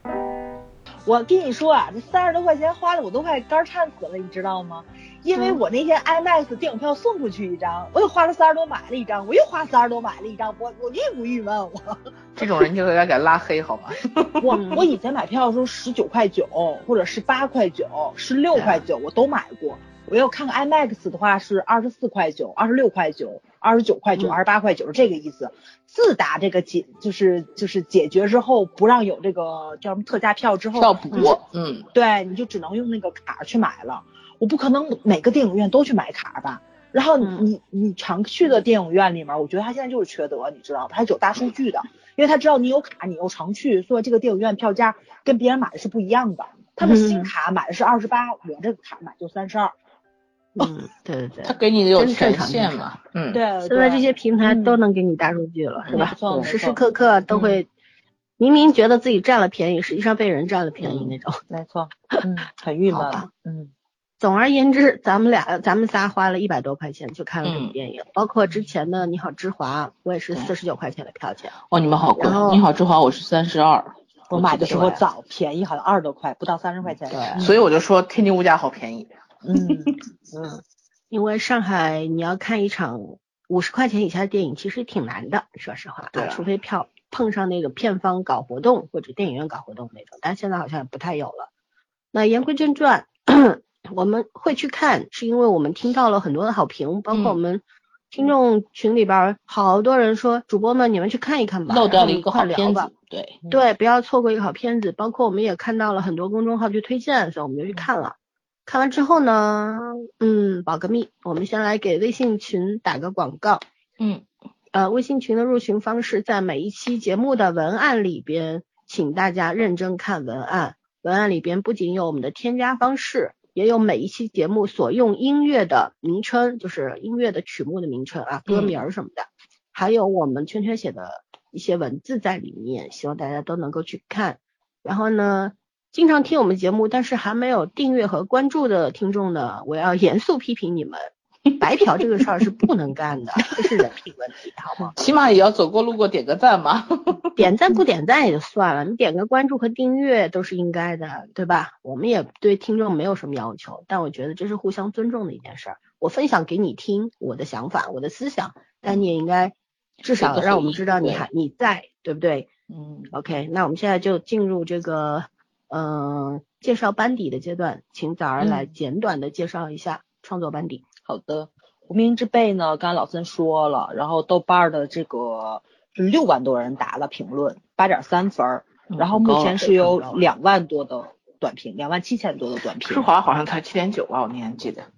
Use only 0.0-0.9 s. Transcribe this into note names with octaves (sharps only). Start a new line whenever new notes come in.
B3 D#4 G4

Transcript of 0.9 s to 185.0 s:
我跟你说啊，这三十多块钱花的我都快肝颤死了，你知道吗？因为嗯我那天 IMAX 电影票送出去一张，我又花了三十多买了一张，我又花三十多买了一张，我我郁不郁闷？我这种人就应该给他拉黑，好吗？我嗯我以前买票的时候十九块九或者十八块九、十六块九我都买过。我要看看 IMAX 的话是二十四块九、二十六块九、二十九块九、嗯二十八块九是这个意思。自打这个解就是就是解决之后，不让有这个叫什么特价票之后，要补，嗯，对，你就只能用那个卡去买了。我不可能每个电影院都去买卡吧。然后嗯你你常去的电影院里面，我觉得他现在就是缺德，你知道吧？他有大数据的，因为他知道你有卡，你又常去，所以这个电影院票价跟别人买的是不一样的。他们新嗯卡买的是二十八，我这个卡买就三十二。嗯， 对对对他。给你的有权限嘛，嗯，对，现在这些平台嗯都能给你大数据了，是吧时时刻刻都会，明明觉得自己占了便宜，实际上被人占了便宜嗯那种。没错，嗯，很郁闷好吧，嗯，总而言之，咱们俩咱们仨花了一百多块钱去看了这部嗯电影，包括之前的《你好，之华》，我也是对四十九块钱的票钱。哦，你们好贵。你好，之华，我是三十二，我买的时候早，便宜，好像二十多块，不到三十块钱。对所以我就说天津物价好便宜。嗯，嗯，因为上海你要看一场五十块钱以下的电影，其实挺难的，说实话，对啊除非票碰上那个片方搞活动或者电影院搞活动那种，但现在好像也不太有了。那言归正传，我们会去看，是因为我们听到了很多的好评，包括嗯我们听众群里边儿好多人说，主播们你们去看一看吧，漏掉了一个好片子，对，对，不要错过一个好片子。包括我们也看到了很多公众号去推荐，所以我们就去看了。看完之后呢，嗯，保个密，我们先来给微信群打个广告。嗯，呃，微信群的入群方式在每一期节目的文案里边，请大家认真看文案。文案里边不仅有我们的添加方式，也有每一期节目所用音乐的名称，就是音乐的曲目的名称啊，歌名儿什么的，还有我们圈圈写的一些文字在里面，希望大家都能够去看。然后呢，经常听我们节目但是还没有订阅和关注的听众呢， 我要严肃批评你们，白嫖这个事儿是不能干的， 这是人品问题，好吗？起码也要走过路过点个赞嘛。点赞不点赞也就算了，你点个关注和订阅都是应该的，对吧？我们也对听众没有什么要求，但我觉得这是互相尊重的一件事儿。我分享给你听我的想法、我的思想，但你也应该 至少让我们知道你还你在，对不对嗯，？OK，那我们现在就进入这个 嗯、呃介绍班底的阶段，请早儿来嗯简短的介绍一下创作班底。好的，无名之辈呢，刚才老孙说了，然后豆瓣儿的这个是六万多人打了评论，八点三分儿，然后目前是有两万多的短评，两万七千多的短评。舒华好像才七点九吧，我那天记得。